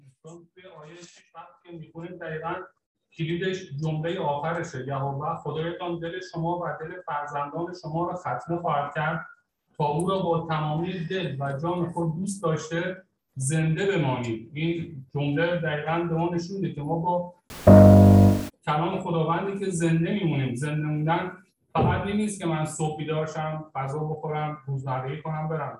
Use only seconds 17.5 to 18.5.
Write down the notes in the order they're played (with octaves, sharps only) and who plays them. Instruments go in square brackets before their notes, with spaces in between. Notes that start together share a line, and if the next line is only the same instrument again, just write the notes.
[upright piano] G1 D#5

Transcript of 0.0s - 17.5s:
آیه که می‌خونیم دقیقا کلیدش جمله آخرشه. یهوه خدایتان دل شما و دل فرزندان شما را ختم خواهد کرد تا او را با تمامی دل و جان خود دوست داشته زنده بمانید. این جمله دقیقا به ما نشون که ما با